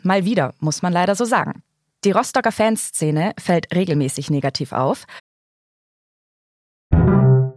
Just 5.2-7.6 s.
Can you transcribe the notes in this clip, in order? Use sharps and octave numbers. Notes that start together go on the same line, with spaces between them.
E2
B2
G3
C3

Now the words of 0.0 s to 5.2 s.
Mal wieder, muss man leider so sagen. Die Rostocker Fanszene fällt regelmäßig negativ auf.